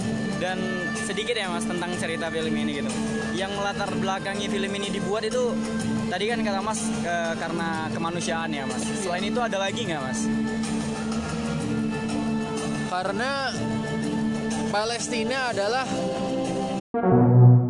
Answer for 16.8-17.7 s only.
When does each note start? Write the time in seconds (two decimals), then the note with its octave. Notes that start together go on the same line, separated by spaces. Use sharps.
16.94 A#3
17.03 F#3
17.12 B2